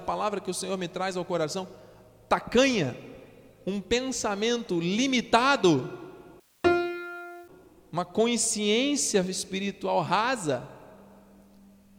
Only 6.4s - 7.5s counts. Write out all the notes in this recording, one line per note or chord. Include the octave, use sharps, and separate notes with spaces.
F4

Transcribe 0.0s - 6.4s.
palavra que o Senhor me traz ao coração, tacanha, um pensamento limitado,